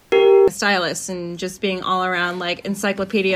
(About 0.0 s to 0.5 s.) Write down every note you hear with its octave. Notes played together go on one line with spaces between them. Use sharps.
G4 A#4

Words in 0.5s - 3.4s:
a stylist and just being all around like encyclopedia